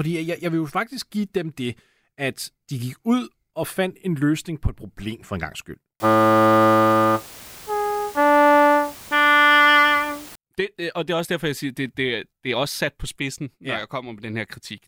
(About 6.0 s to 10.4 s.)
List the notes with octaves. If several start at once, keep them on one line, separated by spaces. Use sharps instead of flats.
A2
G#4
D4
D4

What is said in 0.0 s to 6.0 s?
Fordi jeg, jeg vil jo faktisk give dem det, at de gik ud og fandt en løsning på et problem for en gang skyld.